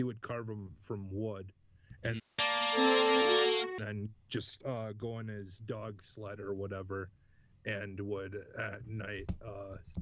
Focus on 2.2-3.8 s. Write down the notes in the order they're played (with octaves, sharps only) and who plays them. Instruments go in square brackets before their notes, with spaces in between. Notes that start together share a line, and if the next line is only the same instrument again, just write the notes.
[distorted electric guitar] A#3 [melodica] D5 A5
[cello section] C4 [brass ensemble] A4
[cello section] F#4